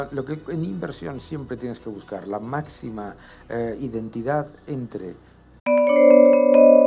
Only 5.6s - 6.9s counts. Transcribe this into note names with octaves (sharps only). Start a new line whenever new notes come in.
B3 D5
D5
D4 C#5
C5
B3
C#5
B3
B3 D#5